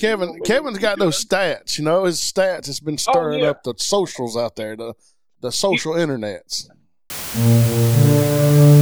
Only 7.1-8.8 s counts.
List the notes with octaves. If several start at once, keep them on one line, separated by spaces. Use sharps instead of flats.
A#2
A#2
D3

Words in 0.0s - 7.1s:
Kevin, Kevin's got those stats. You know, his stats has been stirring Oh, yeah. up the socials out there, the the social internets.